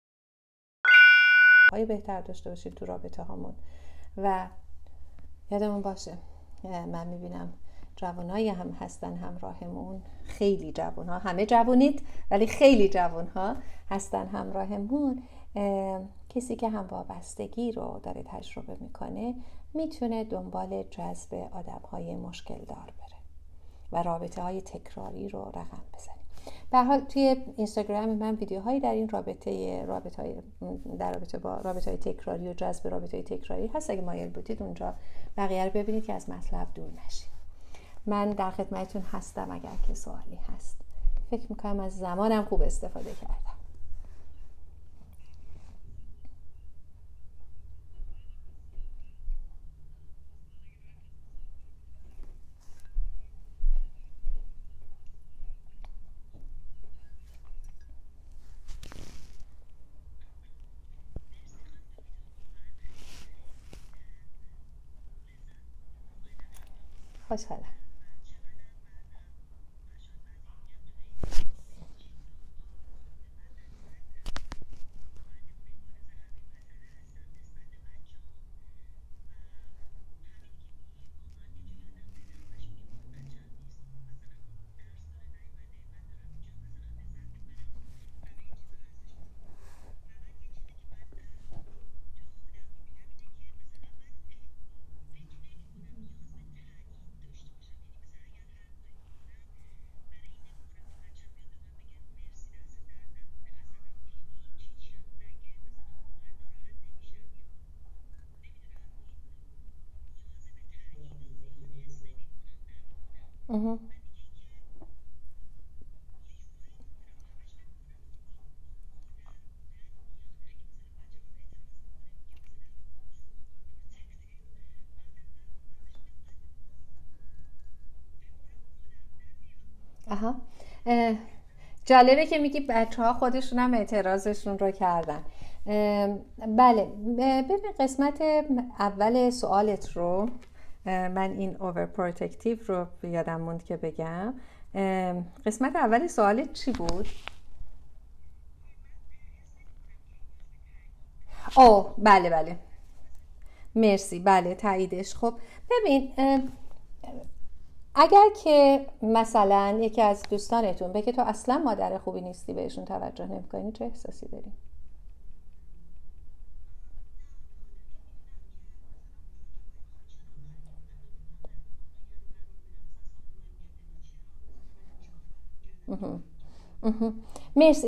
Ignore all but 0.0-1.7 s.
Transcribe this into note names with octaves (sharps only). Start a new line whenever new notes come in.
F#6 C7 D7 F7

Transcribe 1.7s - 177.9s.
های بهتر داشته باشیم تو رابطه هامون و یادمون باشه من می‌بینم جوانایی هم هستن همراهمون. خیلی جوان ها همه جوانید ولی خیلی جوان ها هستن همراهمون. کسی که هم وابستگی رو داره تجربه می‌کنه می‌تونه دنبال جذب آدم های مشکل دار بره. و رابطه های تکراری رو رقم بزنیم. به حال توی اینستاگرام من ویدیوهایی در این رابطه رابطه های در رابطه با رابطه های تکراری و جذب رابطه های تکراری هست. اگه مایل بودید اونجا بقیه رو ببینید که از مطلب دور نشید. من در خدمتتون هستم اگر که سوالی هست. فکر می‌کنم از زمانم خوب استفاده کردم. pasada. آها جالبه که میگی بچه ها خودشون هم اعتراضشون رو کردن. بله. ببین قسمت اول سوالت رو من این over protective رو یادم موند که بگم قسمت اول سوالت چی بود؟ او بله بله مرسی بله تاییدش خب ببین اگر که مثلا یکی از دوستانتون بگه تو اصلا مادر خوبی نیستی بهشون توجه نمی‌کنی چه احساسی داری؟ مرسی.